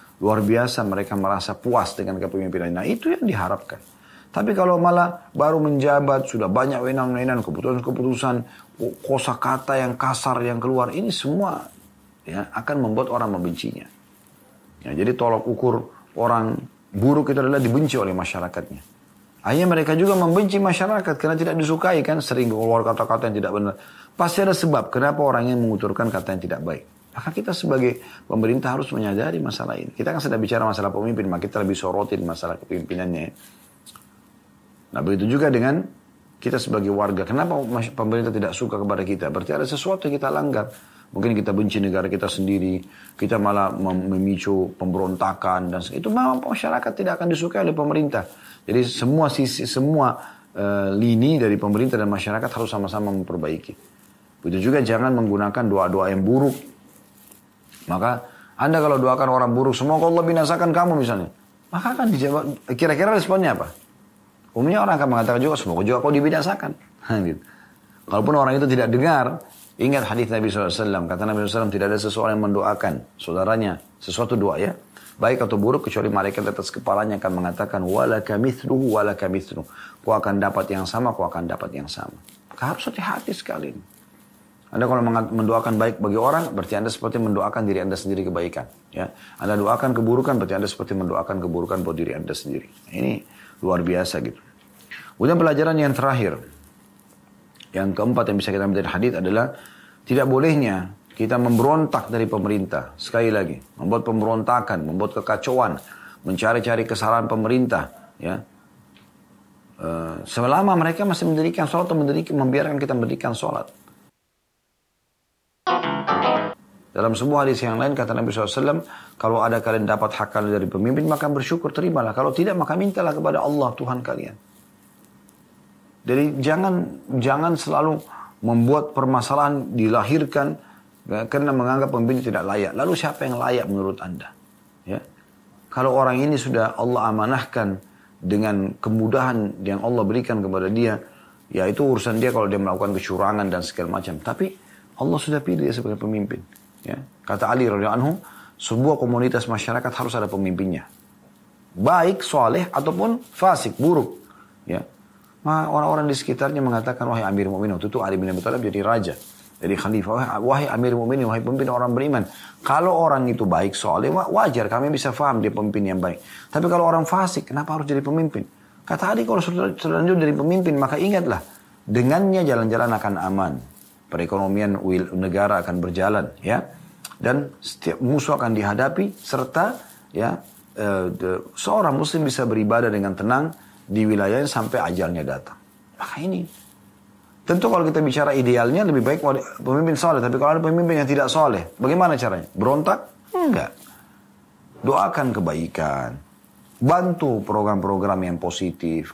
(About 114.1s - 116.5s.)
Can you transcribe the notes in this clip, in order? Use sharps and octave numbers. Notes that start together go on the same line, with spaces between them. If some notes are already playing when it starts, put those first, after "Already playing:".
F3 B3 F4 F#4
C#2 E3
G#1 F#2 F3 A4 D5 G5
E3 G#3 B3 C4 D#4
G#2 E3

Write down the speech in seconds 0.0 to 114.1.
luar biasa mereka merasa puas dengan kepemimpinan. Nah itu yang diharapkan. Tapi kalau malah baru menjabat sudah banyak wenang-wenang keputusan-keputusan kosa kata yang kasar yang keluar ini semua ya akan membuat orang membencinya. Ya, jadi tolok ukur orang buruk itu adalah dibenci oleh masyarakatnya. Akhirnya mereka juga membenci masyarakat karena tidak disukai kan sering keluar kata-kata yang tidak benar. Pasti ada sebab kenapa orang ini menguturkan kata yang tidak baik. Maka kita sebagai pemerintah harus menyadari masalah ini. Kita kan sedang bicara masalah pemimpin, maka kita lebih sorotin masalah kepemimpinannya. Nah begitu juga dengan kita sebagai warga. Kenapa pemerintah tidak suka kepada kita? Berarti ada sesuatu yang kita langgar. Mungkin kita benci negara kita sendiri, kita malah memicu pemberontakan dan itu memang masyarakat tidak akan disukai oleh pemerintah. Jadi semua sisi semua uh, lini dari pemerintah dan masyarakat harus sama-sama memperbaiki. Begitu juga jangan menggunakan doa-doa yang buruk. Maka Anda kalau doakan orang buruk, semoga Allah binasakan kamu misalnya. Maka akan dijawab, kira-kira responnya apa? Umumnya orang akan mengatakan juga, semoga juga kau dibinasakan. gitu. Kalaupun orang itu tidak dengar, ingat hadis Nabi SAW. Kata Nabi SAW, tidak ada seseorang yang mendoakan saudaranya sesuatu doa ya. Baik atau buruk, kecuali malaikat atas kepalanya akan mengatakan, walaka mithluhu, walaka mithluhu. Kau akan dapat yang sama, kau akan dapat yang sama. Harus hati-hati sekali. Anda kalau mendoakan baik bagi orang, berarti Anda seperti mendoakan diri Anda sendiri kebaikan. Ya, Anda doakan keburukan, berarti Anda seperti mendoakan keburukan buat diri Anda sendiri. Ini luar biasa gitu. Kemudian pelajaran yang terakhir, yang keempat yang bisa kita ambil dari hadis adalah tidak bolehnya kita memberontak dari pemerintah. Sekali lagi, membuat pemberontakan, membuat kekacauan, mencari-cari kesalahan pemerintah. Ya, Uh, selama mereka masih mendirikan sholat atau mendirikan, membiarkan kita mendirikan sholat.